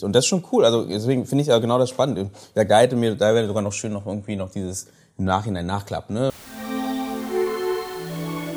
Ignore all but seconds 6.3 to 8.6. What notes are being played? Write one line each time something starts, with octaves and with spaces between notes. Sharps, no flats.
A3 C4 G5 D6 A#6
F#4 A4 C6 C7
E3 D4 C#6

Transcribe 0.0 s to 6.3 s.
Und das ist schon cool. Also deswegen finde ich ja genau das spannend. Der Guide mir, da wäre sogar noch schön noch irgendwie noch dieses im Nachhinein nachklappen, ne?